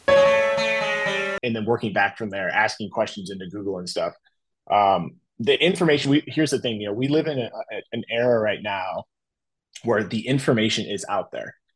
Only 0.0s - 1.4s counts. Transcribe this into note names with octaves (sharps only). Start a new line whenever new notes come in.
A3 C#5
G#3
A3
A3
G#3
G3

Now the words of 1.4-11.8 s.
And then working back from there asking questions into google and stuff. Um, the information we here's the thing you know we live in a, a, an era right now where the information is out there.